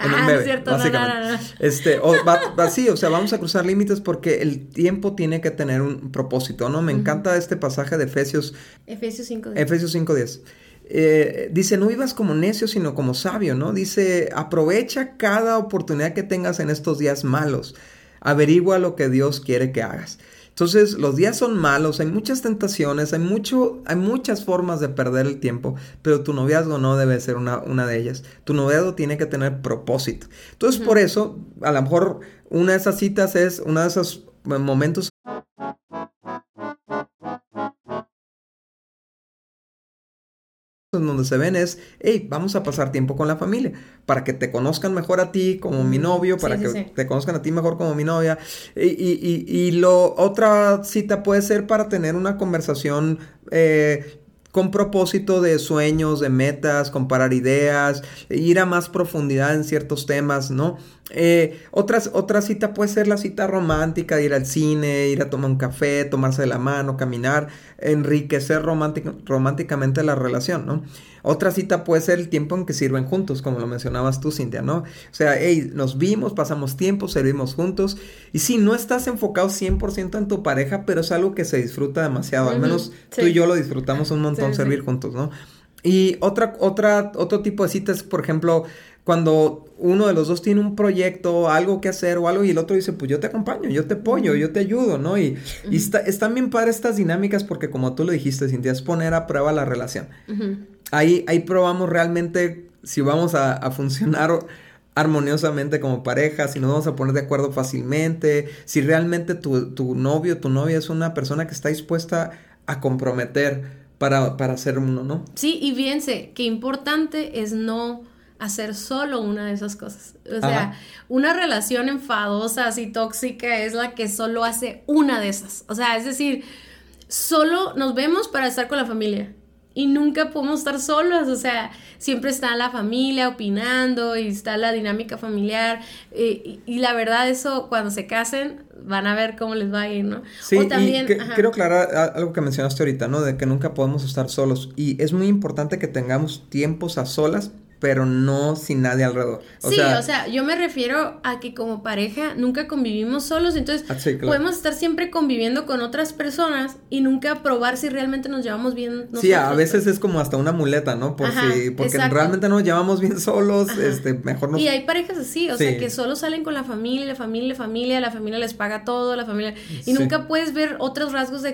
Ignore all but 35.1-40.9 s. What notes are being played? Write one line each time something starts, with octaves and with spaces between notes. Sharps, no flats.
D2 D3 G#3 B3
E2 C#3 F#3 A3 C#4
F#2 E3 A3 E4
A2 F#3 B3 E4
A2 G#3 D4
D2 C#3 G#3 D4
G#2 E3 B3
A2 G#3 C#4
E2 B2 A3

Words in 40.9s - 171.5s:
en donde se ven es, hey, vamos a pasar tiempo con la familia, para que te conozcan mejor a ti como mi novio, para que te conozcan a ti mejor como mi novia. Y, y, y, lo otra cita puede ser para tener una conversación eh, con propósito de sueños, de metas, comparar ideas, ir a más profundidad en ciertos temas, ¿no? Eh, otras, otra cita puede ser la cita romántica, ir al cine, ir a tomar un café, tomarse de la mano, caminar, enriquecer románticamente la relación, ¿no? Otra cita puede ser el tiempo en que sirven juntos, como lo mencionabas tú, Cintia, ¿no? O sea, hey, nos vimos, pasamos tiempo, servimos juntos. Y sí, no estás enfocado 100% en tu pareja, pero es algo que se disfruta demasiado. Al menos tú y yo lo disfrutamos un montón servir juntos, ¿no? Y otra, otra, otro tipo de citas, por ejemplo, cuando uno de los dos tiene un proyecto, algo que hacer o algo, y el otro dice, pues yo te acompaño, yo te apoyo, yo te ayudo, ¿no? Y, y está, están bien para estas dinámicas porque como tú lo dijiste, Cintia, es poner a prueba la relación. ahí, ahí probamos realmente si vamos a, funcionar armoniosamente como pareja, si nos vamos a poner de acuerdo fácilmente, si realmente tu, tu novio, tu novia es una persona que está dispuesta a comprometer para, para ser uno, ¿no? Sí, y fíjense, qué importante es no hacer solo una de esas cosas. O sea, una relación enfadosa, así tóxica, es la que solo hace una de esas. O sea, es decir, solo nos vemos para estar con la familia y nunca podemos estar solos, o sea, siempre está la familia opinando y está la dinámica familiar eh, y, la verdad eso cuando se casen van a ver cómo les va a ir, ¿no? Sí, también, quiero aclarar algo que mencionaste ahorita, ¿no? De que nunca podemos estar solos y es muy importante que tengamos tiempos a solas pero no sin nadie alrededor. sí, o sea, yo me refiero a que como pareja nunca convivimos solos, entonces ah, podemos estar siempre conviviendo con otras personas y nunca probar si realmente nos llevamos bien. Nosotros, sí, a veces es como hasta una muleta, ¿no? Por si, porque realmente nos llevamos bien solos, este, mejor no. Y hay parejas así, o sea, que solo salen con la familia, la familia, la familia, la familia les paga todo, la familia, y nunca puedes ver otros rasgos de